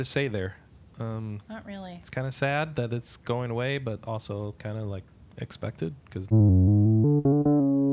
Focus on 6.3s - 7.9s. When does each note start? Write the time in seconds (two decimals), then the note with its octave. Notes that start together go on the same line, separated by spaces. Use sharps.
6.31 A2
6.40 G#2
6.49 F#2
6.67 G#2
6.85 A2
7.04 D3
7.25 C#3
7.32 D3
7.45 D3
7.60 C#3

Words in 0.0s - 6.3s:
say there. Um, Not really. it's kind of sad that it's going away, but also kind of like expected because